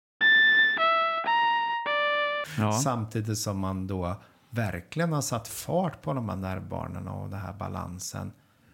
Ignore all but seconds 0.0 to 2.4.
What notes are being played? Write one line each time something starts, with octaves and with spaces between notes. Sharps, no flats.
A6
E5
A#5
D5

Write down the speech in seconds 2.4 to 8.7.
Ja. Samtidigt som man då verkligen har satt fart på de här nervbanorna och den här balansen.